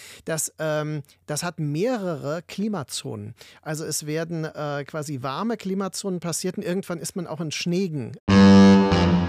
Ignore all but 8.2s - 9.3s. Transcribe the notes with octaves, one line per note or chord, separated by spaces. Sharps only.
G2
F2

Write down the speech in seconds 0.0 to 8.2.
Das, ähm, das hat hat mehrere Klimazonen. Also es werden äh, quasi warme Klimazonen passiert und irgendwann ist man auch in schneegen